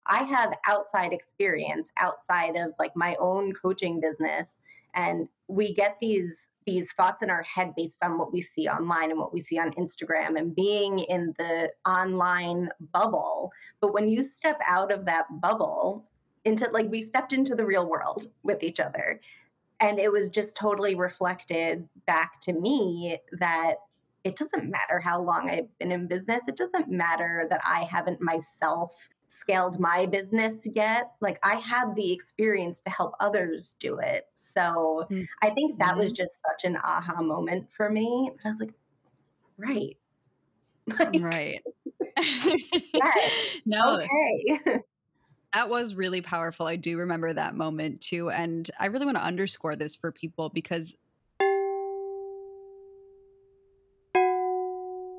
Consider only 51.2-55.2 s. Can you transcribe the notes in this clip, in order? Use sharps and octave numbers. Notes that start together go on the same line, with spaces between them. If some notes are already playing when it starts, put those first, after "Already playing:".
G4 G5
F#4 F#5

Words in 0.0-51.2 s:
I have outside experience outside of like my own coaching business and we get these these thoughts in our head based on what we see online and what we see on Instagram and being in the online bubble. But when you step out of that bubble into like we stepped into the real world with each other and it was just totally reflected back to me that it doesn't matter how long I've been in business. It doesn't matter that I haven't myself scaled my business yet. Like I had the experience to help others do it. So mm-hmm. I think that was mm-hmm. just such an aha moment for me. I was like, right. Like, right. yes. No. Okay. that was really powerful. I do remember that moment too. And I really want to underscore this for people because